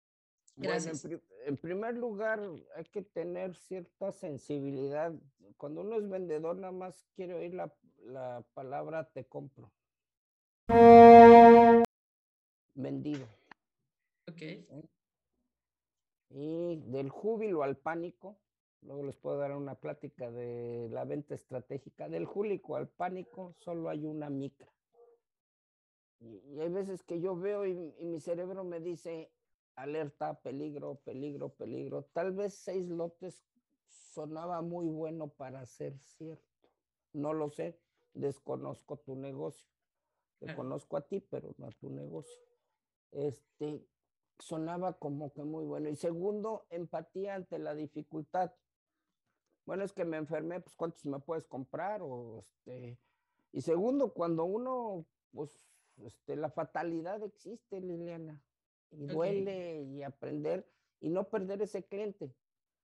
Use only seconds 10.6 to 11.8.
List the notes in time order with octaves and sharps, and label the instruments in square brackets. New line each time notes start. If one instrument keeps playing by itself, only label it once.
[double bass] A#3